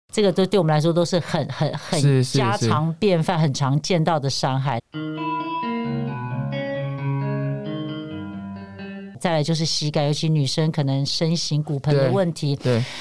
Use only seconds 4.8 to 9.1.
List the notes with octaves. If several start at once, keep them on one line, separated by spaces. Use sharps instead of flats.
D#3
E4
E4
A#3
C#2
B2
C#2
C#4
C#3
C#3
G#3
C#2
D#3
D#3
G2
G2
G3
G3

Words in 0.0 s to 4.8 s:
这个都对我们来说都是很很很家常便饭、很常见到的伤害。